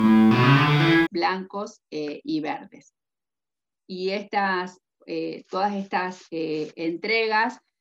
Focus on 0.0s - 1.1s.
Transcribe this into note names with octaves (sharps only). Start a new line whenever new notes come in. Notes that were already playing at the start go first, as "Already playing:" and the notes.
Already playing: A2
B2
C#3
D3
D3
E3